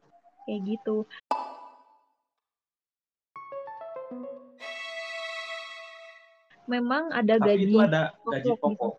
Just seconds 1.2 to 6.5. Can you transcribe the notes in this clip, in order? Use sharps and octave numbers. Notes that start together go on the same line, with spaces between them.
A5 B5
C#6
C#5
A5
E5
C5
B3
C#5
E5 C#6 D#6 B6